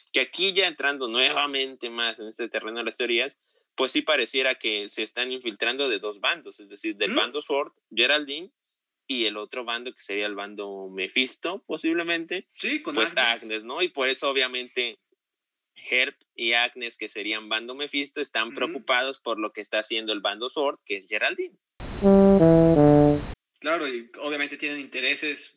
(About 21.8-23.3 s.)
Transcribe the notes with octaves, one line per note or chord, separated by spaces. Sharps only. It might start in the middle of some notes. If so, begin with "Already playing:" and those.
G3
E3
D3